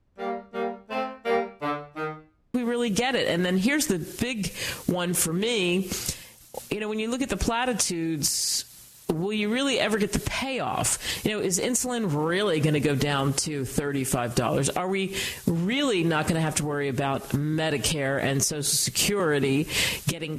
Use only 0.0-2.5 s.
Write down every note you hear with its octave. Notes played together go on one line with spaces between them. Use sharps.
G3 A#3
G3 A#3
A3 C4
G3 A#3
D3
D#3